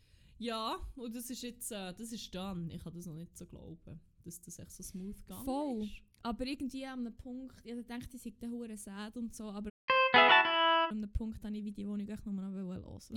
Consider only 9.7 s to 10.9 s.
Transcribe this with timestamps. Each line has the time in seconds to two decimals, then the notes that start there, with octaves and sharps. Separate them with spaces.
9.90 C5
10.14 B3 G#4 E5
10.28 E4 F#4 F5 A5
10.45 E4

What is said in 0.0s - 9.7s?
Ja, und das ist jetzt, äh, das ist dann. Ich kann das noch nicht so glauben, dass das echt so smooth gegangen Voll. ist. Aber irgendwie an einem Punkt, ich dachte, ich sei der hure sad und so, aber